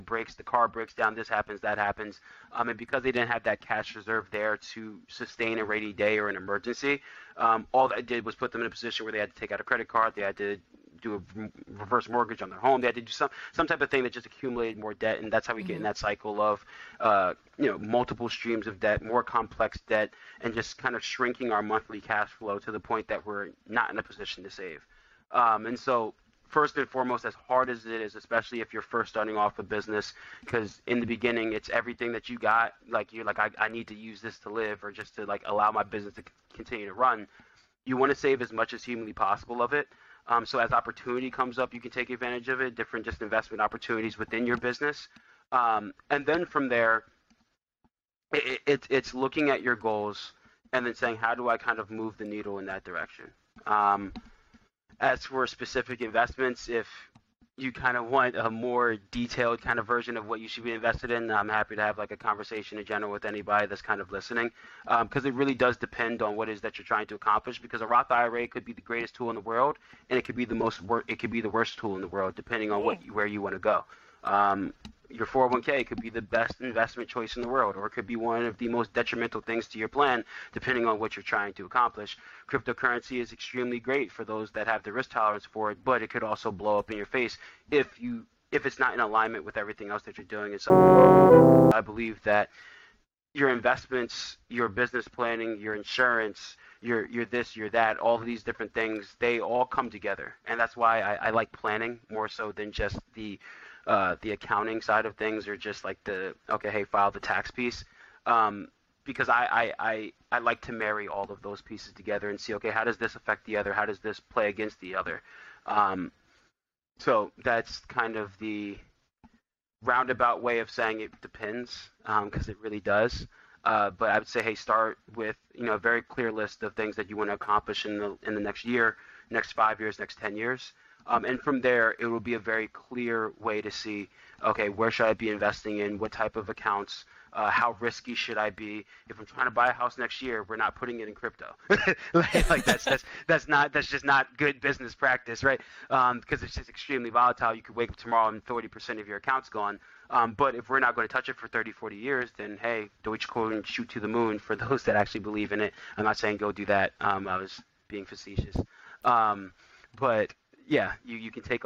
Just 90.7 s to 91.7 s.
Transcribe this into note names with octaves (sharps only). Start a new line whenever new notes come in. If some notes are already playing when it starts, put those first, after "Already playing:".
Already playing: D#2 C#3 F#3
C5
E2 C3 E3 B4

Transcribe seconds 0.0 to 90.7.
breaks, the car breaks down, this happens, that happens. Um, and because they didn't have that cash reserve there to sustain a rainy day or an emergency, um, all that did was put them in a position where they had to take out a credit card, they had to do a reverse mortgage on their home, they had to do some some type of thing that just accumulated more debt, and that's how we mm-hmm. get in mm-hmm. that cycle of, uh, you know, multiple streams of debt, more complex debt, and just kind of shrinking our monthly cash flow to the point that we're not in a position to save. Um, and so first and foremost, as hard as it is, especially if you're first starting off a business, because in the beginning, it's everything that you got. Like you're like, I, I need to use this to live, or just to like allow my business to continue to run. You want to save as much as humanly possible of it. Um, so as opportunity comes up, you can take advantage of it. Different just investment opportunities within your business, um, and then from there, it, it, it's looking at your goals and then saying, how do I kind of move the needle in that direction. Um, as for specific investments, if you kind of want a more detailed kind of version of what you should be invested in, I'm happy to have like a conversation in general with anybody that's kind of listening, because um, it really does depend on what it is that you're trying to accomplish. Because a Roth IRA could be the greatest tool in the world, and it could be the most wor- it could be the worst tool in the world, depending on what where you want to go. Um, your 401k could be the best investment choice in the world, or it could be one of the most detrimental things to your plan, depending on what you're trying to accomplish. Cryptocurrency is extremely great for those that have the risk tolerance for it, but it could also blow up in your face if you if it's not in alignment with everything else that you're doing. And so